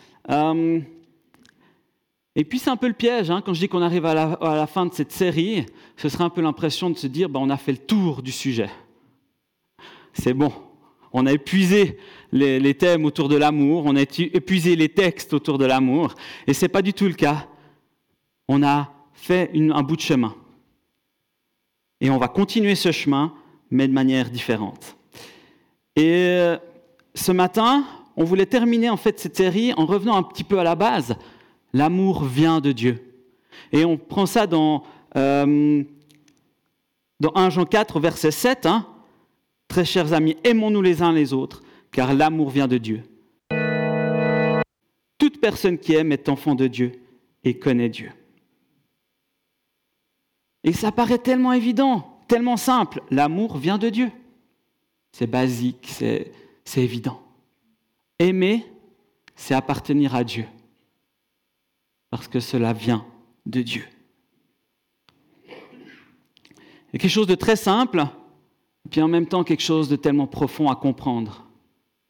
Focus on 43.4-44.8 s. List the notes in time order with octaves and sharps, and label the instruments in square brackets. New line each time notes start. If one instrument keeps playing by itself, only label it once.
[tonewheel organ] D#3 A3 B4